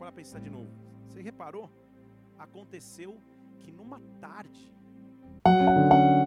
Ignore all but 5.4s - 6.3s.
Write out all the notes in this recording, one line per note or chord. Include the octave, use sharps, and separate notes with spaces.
F#3 F#5
C#4
F#5
D3
C#4 F#5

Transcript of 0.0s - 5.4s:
para pensar de novo. Você reparou? Aconteceu que numa tarde,